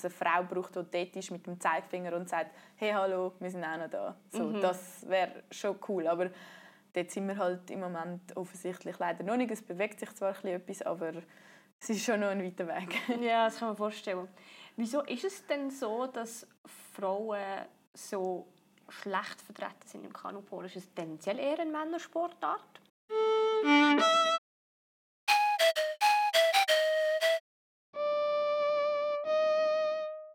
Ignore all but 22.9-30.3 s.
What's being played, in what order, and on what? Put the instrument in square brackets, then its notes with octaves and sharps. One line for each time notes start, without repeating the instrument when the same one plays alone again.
[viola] A4
D4
E5
[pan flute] G#5
E5
D#5
G#5
E5
G5
D#5
E5
[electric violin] D5
D#5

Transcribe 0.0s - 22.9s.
eine Frau braucht, die dort ist mit dem Zeigefinger und sagt, hey, hallo, wir sind auch noch da. So, mhm. Das wäre schon cool, aber dort sind wir halt im Moment offensichtlich leider noch nicht. Es bewegt sich zwar ein etwas, aber es ist schon noch ein weiter Weg. ja, das kann man vorstellen. Wieso ist es denn so, dass Frauen so schlecht vertreten sind im Kanupol? Ist es tendenziell eher eine Männersportart?